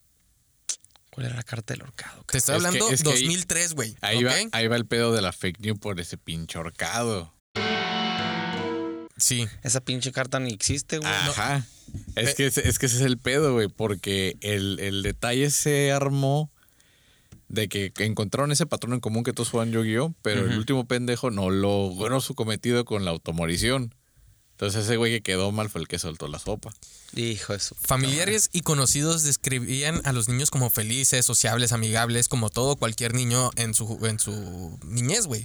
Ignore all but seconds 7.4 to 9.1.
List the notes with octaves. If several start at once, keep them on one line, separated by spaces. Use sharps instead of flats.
F3 G3 A3 F#4
E3
A#3 E4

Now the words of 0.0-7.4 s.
¿Cuál era la carta del ahorcado? Te estoy Es que- hablando es que ahí- 2003, güey. Ahí, ¿ok? va, ahí va el pedo de la fake news por ese pinche horcado.